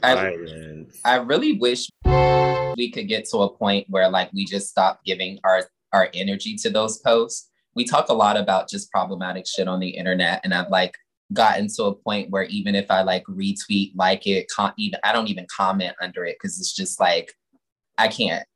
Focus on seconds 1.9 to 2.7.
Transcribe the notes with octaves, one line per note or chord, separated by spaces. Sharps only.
C#3 F#4 A4 C5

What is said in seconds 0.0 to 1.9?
I- I really wish